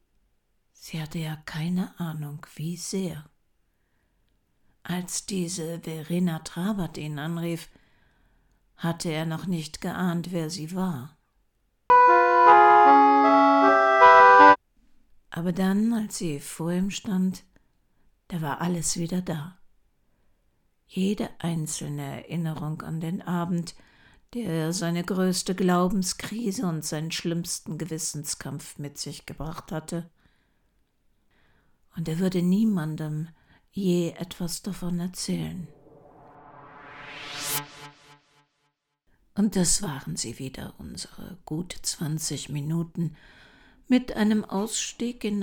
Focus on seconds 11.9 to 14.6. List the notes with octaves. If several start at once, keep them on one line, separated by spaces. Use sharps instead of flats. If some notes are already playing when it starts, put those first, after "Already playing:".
Already playing: B4
F4
G#4
C#4
E5
G4
B4
D4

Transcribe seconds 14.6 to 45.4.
Aber dann, als sie vor ihm stand, da war alles wieder da. Jede einzelne Erinnerung an den Abend, der seine größte Glaubenskrise und seinen schlimmsten Gewissenskampf mit sich gebracht hatte. Und er würde niemandem je etwas davon erzählen. Und das waren sie wieder, unsere gut 20 Minuten, mit einem Ausstieg in